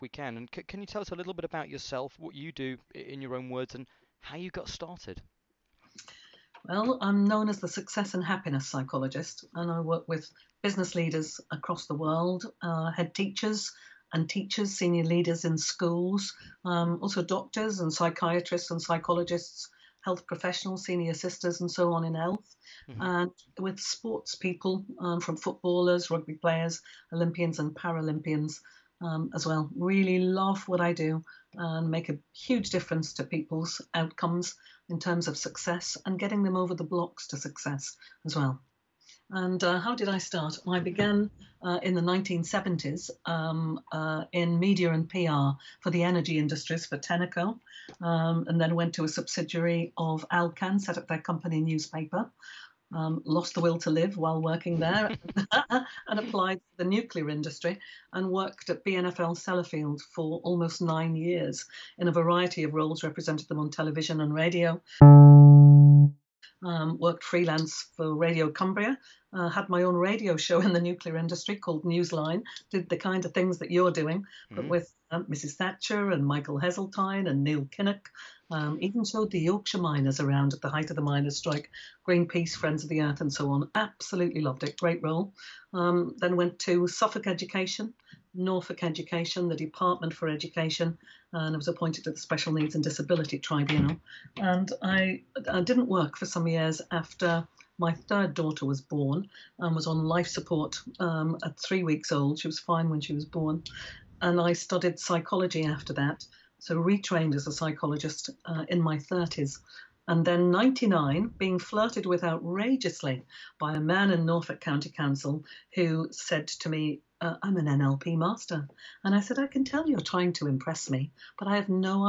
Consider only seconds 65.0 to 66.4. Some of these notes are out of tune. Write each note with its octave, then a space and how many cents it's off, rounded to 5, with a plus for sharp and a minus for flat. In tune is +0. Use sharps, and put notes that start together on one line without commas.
D3 -30